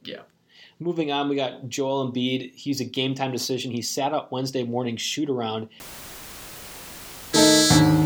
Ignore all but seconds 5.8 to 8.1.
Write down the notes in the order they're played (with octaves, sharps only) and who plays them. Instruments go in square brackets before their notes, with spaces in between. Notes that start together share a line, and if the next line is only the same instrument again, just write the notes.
[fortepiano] D#3 A3 D#4 [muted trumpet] E4
[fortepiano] D#2 G#2 D3